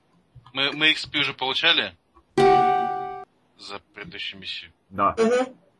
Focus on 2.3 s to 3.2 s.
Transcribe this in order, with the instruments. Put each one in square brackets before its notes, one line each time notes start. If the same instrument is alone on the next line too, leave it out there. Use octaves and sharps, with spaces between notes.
[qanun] G4 F#5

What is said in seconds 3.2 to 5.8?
за предыдущую миссию? Да. Мгм.